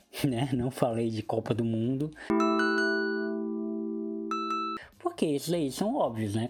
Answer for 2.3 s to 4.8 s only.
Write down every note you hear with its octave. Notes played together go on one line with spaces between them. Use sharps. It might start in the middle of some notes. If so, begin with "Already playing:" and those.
Already playing: A3 E4 G4
E6
F#6
F#6
E6
E6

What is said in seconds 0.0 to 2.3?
né? Não falei de Copa do Mundo,